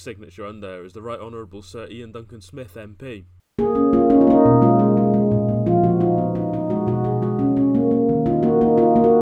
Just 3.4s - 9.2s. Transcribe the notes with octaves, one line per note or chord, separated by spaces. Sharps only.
A#3 G#4
C#4
A#3 F4
C#4 D#4
F4
A#3 D#4
B2
G#3 F4
G#3
G#3
G#3
A#2
A#2
F3 F4
F3 F#4
D#4 F4
B3
D#4
D#4
G#3 F#4
B2 F#4
B2 G#4
G#3 F#4
C#4
C#4
A#3
A#3
D#3
D#4 F4
A#3 F#4
A#3 D#4
D#4 F4
A#3
F#4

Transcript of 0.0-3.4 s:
signature on there is the Right Honourable Sir Iain Duncan Smith MP.